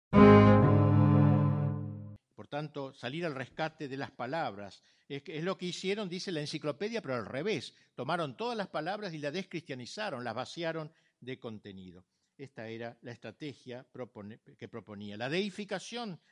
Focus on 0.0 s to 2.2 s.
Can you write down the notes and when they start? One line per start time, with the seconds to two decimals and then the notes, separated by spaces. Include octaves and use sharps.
0.14 G#1 G#3 C4
0.59 G#2 D3